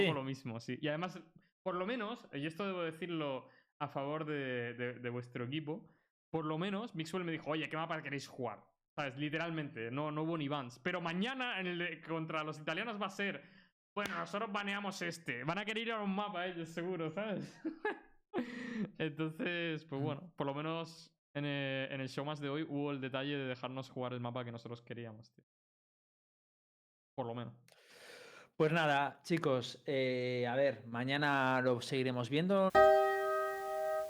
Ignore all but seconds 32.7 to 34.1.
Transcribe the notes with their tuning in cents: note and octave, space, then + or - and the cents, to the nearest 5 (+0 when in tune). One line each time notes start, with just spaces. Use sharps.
G4 -5 D#5 +15